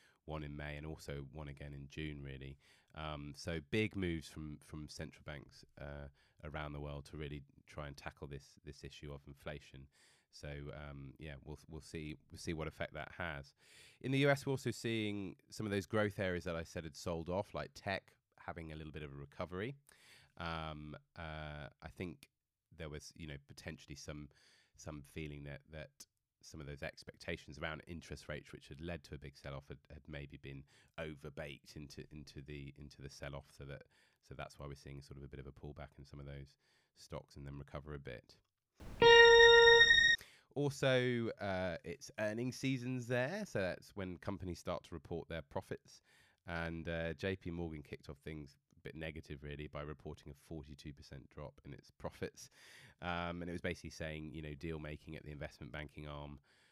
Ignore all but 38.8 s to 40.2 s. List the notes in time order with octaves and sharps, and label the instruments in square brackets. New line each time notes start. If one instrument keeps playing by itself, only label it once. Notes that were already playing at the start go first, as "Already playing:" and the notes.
[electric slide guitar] A#4 [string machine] A#6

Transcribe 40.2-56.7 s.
Also, uh, it's earning seasons there, so that's when companies start to report their profits. And uh, JP Morgan kicked off things a bit negative, really, by reporting a 42% drop in its profits. Um, and it was basically saying, you know, deal making at the investment banking arm